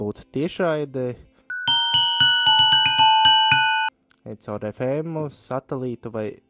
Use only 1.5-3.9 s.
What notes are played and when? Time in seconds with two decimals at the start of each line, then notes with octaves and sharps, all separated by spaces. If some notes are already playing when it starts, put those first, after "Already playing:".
Already playing: F#6 G6
1.68 A#5 G7
1.94 A#5 F#7
2.20 F#6 F#7
2.46 A5 F#7
2.59 F#7
2.72 G6 F#7
2.86 D#7
2.98 A5 F#7
3.25 G6 F#7
3.52 F#6 D#7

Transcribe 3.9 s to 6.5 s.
caur FM, satelītu vai,